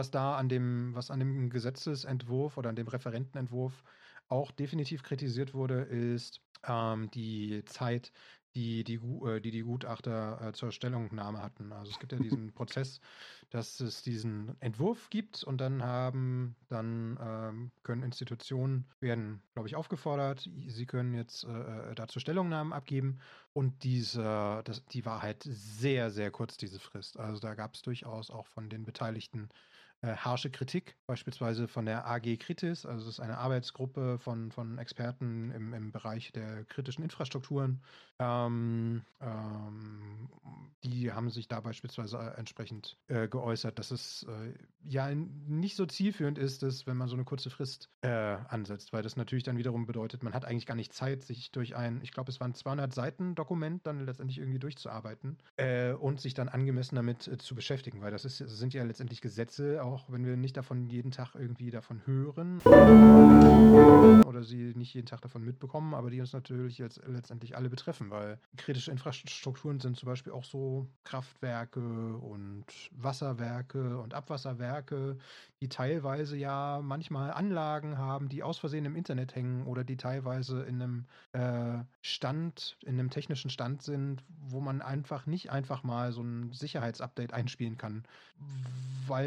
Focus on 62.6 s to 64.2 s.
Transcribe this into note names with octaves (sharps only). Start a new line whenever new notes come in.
B4
D2 D5
A3
D2
D3
D2
A3
D2
D3 A4
F#2 B4
A3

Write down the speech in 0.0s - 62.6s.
was da an dem, was an dem Gesetzesentwurf oder an dem Referentenentwurf auch definitiv kritisiert wurde, ist ähm, die Zeit, die die, äh, die, die Gutachter äh, zur Stellungnahme hatten. Also es gibt ja diesen Prozess, dass es diesen Entwurf gibt und dann haben, dann ähm, können Institutionen werden, glaube ich, aufgefordert, sie können jetzt äh, äh, dazu Stellungnahmen abgeben und diese, das, die war halt sehr, sehr kurz, diese Frist. Also da gab es durchaus auch von den Beteiligten äh, harsche Kritik, beispielsweise von der AG Kritis, also es ist eine Arbeitsgruppe von, von Experten im, im Bereich der kritischen Infrastrukturen. Ähm, ähm, die haben sich da beispielsweise äh, entsprechend äh, geäußert, dass es äh, ja nicht so zielführend ist, dass, wenn man so eine kurze Frist äh, ansetzt, weil das natürlich dann wiederum bedeutet, man hat eigentlich gar nicht Zeit, sich durch ein, ich glaube, es waren 200 Seiten Dokument dann letztendlich irgendwie durchzuarbeiten äh, und sich dann angemessen damit zu beschäftigen, weil das, ist, sind ja letztendlich Gesetze, auch wenn wir nicht davon jeden Tag irgendwie davon hören